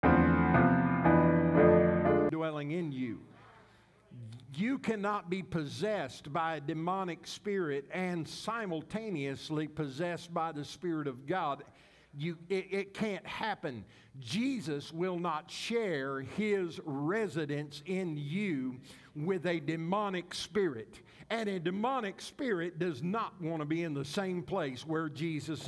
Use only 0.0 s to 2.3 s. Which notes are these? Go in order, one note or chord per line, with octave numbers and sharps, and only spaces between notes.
E2 D3 F3 A3 C4
C3 F3 B3 F4
F2 E3 B3 D4
F2 D3 F3 A3 D4
D3 G#3 D4 F4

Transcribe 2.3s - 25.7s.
dwelling in you. You cannot be possessed by a demonic spirit and simultaneously possessed by the Spirit of God. You, it, it, can't happen. Jesus will not share his residence in you with a demonic spirit. And a demonic spirit does not want to be in the same place where Jesus